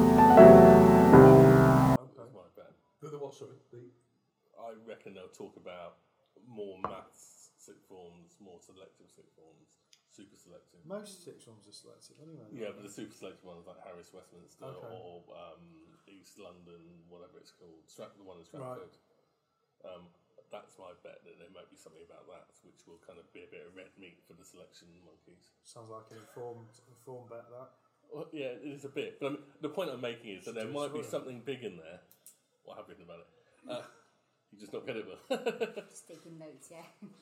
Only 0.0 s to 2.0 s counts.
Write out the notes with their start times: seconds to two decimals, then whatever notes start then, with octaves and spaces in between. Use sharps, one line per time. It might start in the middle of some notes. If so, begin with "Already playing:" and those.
Already playing: E2 C3 F#3 A3
0.18 A5
0.30 F#5
0.37 E2 C3 F#3 A3 E5
1.12 C2 C3 D#3